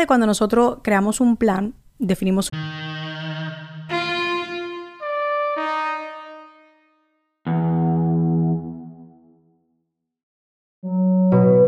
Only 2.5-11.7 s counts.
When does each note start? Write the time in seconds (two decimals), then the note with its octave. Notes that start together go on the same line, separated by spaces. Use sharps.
2.53 D#3
3.90 F4
5.02 D5
5.57 D#4
7.47 E2
10.83 F#3
11.32 B2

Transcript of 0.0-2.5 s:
de cuando nosotros creamos un plan, definimos